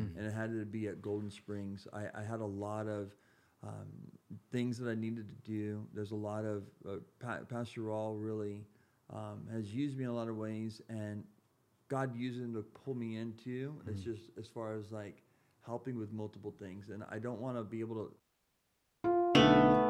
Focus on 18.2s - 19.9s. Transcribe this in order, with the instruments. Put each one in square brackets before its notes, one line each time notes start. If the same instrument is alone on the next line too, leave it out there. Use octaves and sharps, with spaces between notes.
[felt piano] F4
[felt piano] B1 D3 [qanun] A3 B3